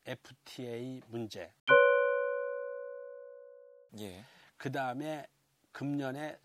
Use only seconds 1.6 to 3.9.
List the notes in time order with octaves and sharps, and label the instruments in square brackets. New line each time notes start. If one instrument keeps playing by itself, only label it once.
[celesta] B4 C#5 C6 F#6 D7 G7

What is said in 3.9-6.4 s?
예. 그 다음에 금년에